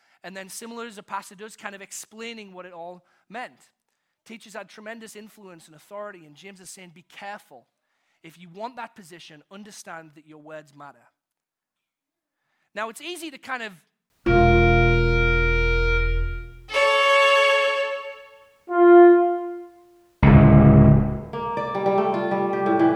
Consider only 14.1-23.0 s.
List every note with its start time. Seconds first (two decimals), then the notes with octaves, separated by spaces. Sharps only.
14.26 E1 F4 A#4
16.70 A4 C#5
18.70 F4
20.22 D1 C#2
21.33 A#3
21.57 D5
21.75 G3
21.86 G3
21.98 A3
22.14 F4
22.31 G3
22.53 G4
22.66 A2
22.79 E3